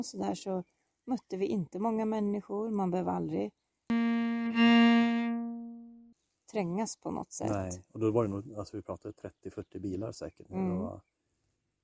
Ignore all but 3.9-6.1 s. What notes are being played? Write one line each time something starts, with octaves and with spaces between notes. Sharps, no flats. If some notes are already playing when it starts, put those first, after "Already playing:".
Already playing: A#3
A#3